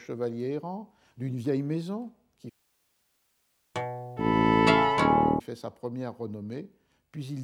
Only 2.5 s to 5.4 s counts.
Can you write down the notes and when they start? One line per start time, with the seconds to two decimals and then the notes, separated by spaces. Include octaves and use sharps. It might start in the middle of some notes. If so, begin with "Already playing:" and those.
3.76 B2
4.19 A1 A4 B5
4.67 C#3 E5 F5
4.98 D#1 G#3 C#4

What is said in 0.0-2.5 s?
chevalier errant d'une vieille maison qui